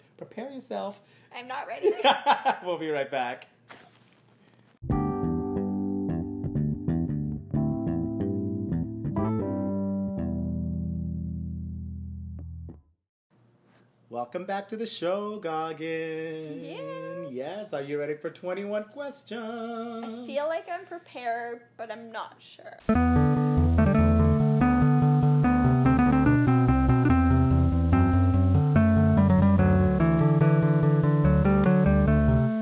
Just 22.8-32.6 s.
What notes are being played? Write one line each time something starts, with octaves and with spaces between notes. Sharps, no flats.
A3
E2 B3
D3
D3
E2
D3 A3
G3
E2 A3
D3
D3
D2 B3
D3
D3
D3
D2 B3
C3
D2 C4
B3
D2
C4
B2 D4
B2 C4
C2 C4
B2 C4
D4
E2 C4
C3
E2
E2
F#2 C4
F#2
F#2
D3
F#2 A3
D3
F#2 G3
F#3
F#2 G3
D2 F#3
D2
D2 E3
D3
D3 E3
D3
D3
D3
D2 F#3
D2 G3
D3 F#3
D2 G3
D2 A3
C3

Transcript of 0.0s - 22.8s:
prepare yourself. I'm not ready. we'll be right back. Welcome back to the show, Gagan. Yeah. Yes, are you ready for 21 questions? I feel like I'm prepared, but I'm not sure.